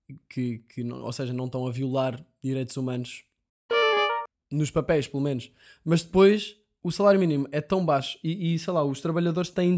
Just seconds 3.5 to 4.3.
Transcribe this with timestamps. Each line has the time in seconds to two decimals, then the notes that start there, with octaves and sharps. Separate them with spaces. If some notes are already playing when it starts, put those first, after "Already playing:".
3.71 A#4 D5
3.82 A4
3.93 G#4
4.09 A#4